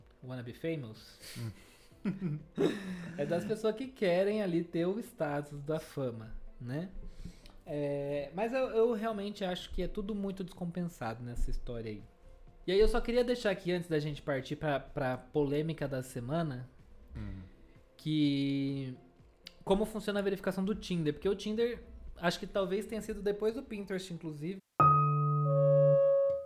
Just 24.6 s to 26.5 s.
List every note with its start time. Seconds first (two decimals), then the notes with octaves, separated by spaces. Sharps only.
24.80 D3 D#6
25.47 C#5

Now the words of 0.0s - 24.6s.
Wannabe Famous? é das pessoas que querem ali ter o status da fama, né? É, mas eu, eu realmente acho que é tudo muito descompensado nessa história aí. E aí eu só queria deixar aqui, antes da gente partir pra, pra polêmica da semana, que... Como funciona a verificação do Tinder. Porque o Tinder, acho que talvez tenha sido depois do Pinterest, inclusive.